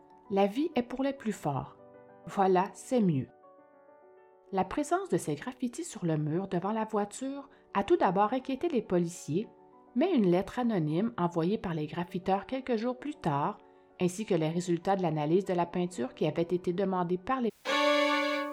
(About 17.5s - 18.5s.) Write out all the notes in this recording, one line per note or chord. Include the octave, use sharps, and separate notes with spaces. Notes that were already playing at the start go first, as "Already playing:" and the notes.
D4 C#5 D5